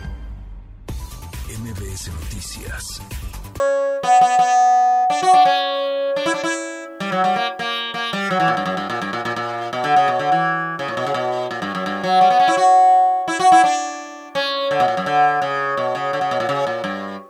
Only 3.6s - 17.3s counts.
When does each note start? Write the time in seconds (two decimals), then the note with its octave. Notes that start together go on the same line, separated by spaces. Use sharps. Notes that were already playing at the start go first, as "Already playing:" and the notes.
Already playing: C#4
4.03 B3
4.21 B3
4.39 B3
5.10 D4
5.22 F#4
5.34 D4
5.45 C#4
6.16 D4
6.26 E4
6.34 D4
6.44 E4
7.00 G3
7.12 F#3
7.24 G3
7.36 A#3
7.59 A#3
7.94 A#3
8.13 G3
8.31 F#3
8.40 E3
8.48 A#2
8.57 G2
8.66 F#2
8.77 G2
8.90 A#2
9.02 G2
9.13 A#2
9.25 A#2
9.36 A#2
9.73 B2
9.84 D3
9.96 C#3
10.08 B2
10.19 D3
10.32 E3
10.79 C#3
10.88 A#2
10.97 B2
11.07 C#3
11.14 B2
11.51 A#2
11.62 G2
11.75 F#2
11.86 G2
12.04 F#3
12.21 G3
12.30 B3
12.40 C#4
12.48 E4
12.57 F#4
13.28 E4
13.40 F#4
13.52 E4
13.64 D4
14.35 C#4
14.71 D3
14.80 B2
14.88 A#2
14.97 F#2
15.06 D3
15.42 C#3
15.77 B2
15.95 C#3
16.13 D3
16.21 C#3
16.31 B2
16.40 A#2
16.49 C#3
16.67 A#2
16.84 G2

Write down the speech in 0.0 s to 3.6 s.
MBS Noticias